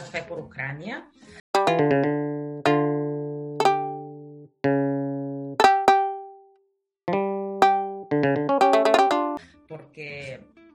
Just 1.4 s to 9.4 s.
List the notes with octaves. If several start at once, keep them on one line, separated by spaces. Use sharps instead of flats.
G3
E3 F4
D3
C#3
D3
D3 F4
A4
G4
C#3
A4
G4
G4
F3
G3
G4
D3
C#3
D3
C#4
C#4 G4
A3
A3
F4
G4
D4 F4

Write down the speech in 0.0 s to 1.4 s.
fe por Ucrania